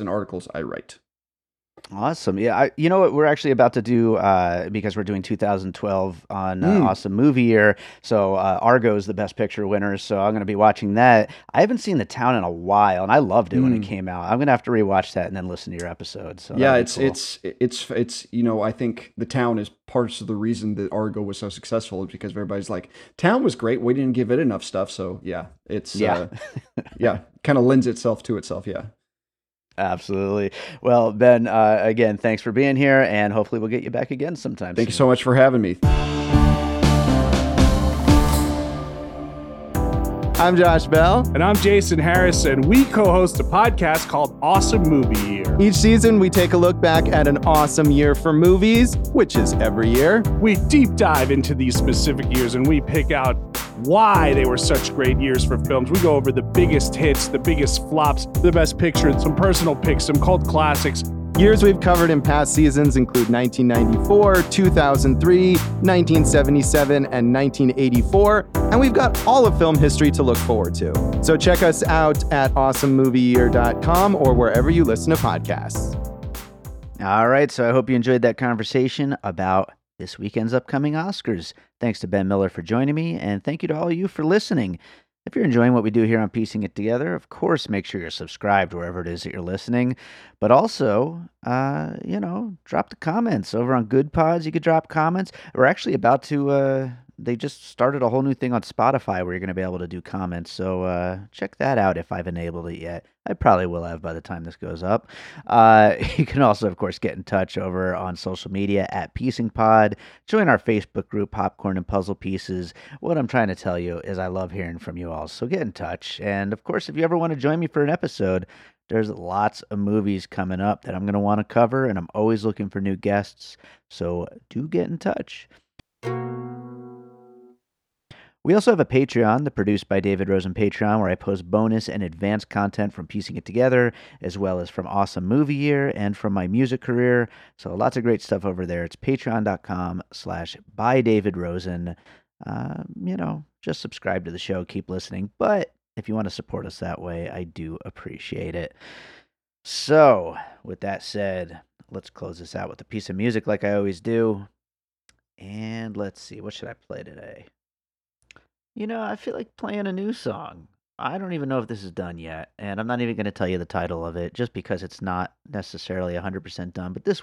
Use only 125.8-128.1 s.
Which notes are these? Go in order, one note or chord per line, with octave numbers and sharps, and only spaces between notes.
B2 A#3 F#4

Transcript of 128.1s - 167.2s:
We also have a Patreon, the Produced by David Rosen Patreon, where I post bonus and advanced content from piecing it together, as well as from Awesome Movie Year and from my music career. So lots of great stuff over there. It's patreon.com slash by David Rosen. Uh, you know, just subscribe to the show, keep listening. But if you want to support us that way, I do appreciate it. So, with that said, let's close this out with a piece of music like I always do. And let's see, what should I play today? You know, I feel like playing a new song. I don't even know if this is done yet, and I'm not even going to tell you the title of it just because it's not necessarily 100% done, but this